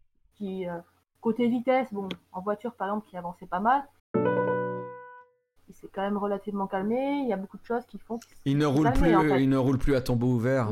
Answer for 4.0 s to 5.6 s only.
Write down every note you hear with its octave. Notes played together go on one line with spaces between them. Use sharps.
B2 F#3 D4 A4
B4
B4
B4